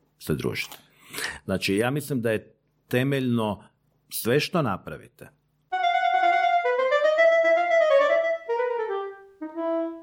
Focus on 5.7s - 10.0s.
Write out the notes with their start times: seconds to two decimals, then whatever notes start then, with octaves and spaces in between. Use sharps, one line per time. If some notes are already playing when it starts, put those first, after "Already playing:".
5.73 F#5
5.83 F5
5.94 F#5
6.03 F5
6.13 F#5
6.23 F5
6.32 F#5
6.42 F5
6.52 F5
6.65 B4
6.78 C5
6.91 D5
7.04 D#5
7.18 E5
7.31 E5
7.44 E5
7.57 F5
7.70 E5
7.81 D#5
7.90 C#5
8.00 D5
8.09 E5
8.23 E5
8.49 A#4
8.58 B4
8.69 A#4
8.79 A4
8.89 G4
9.41 D#4
9.53 E4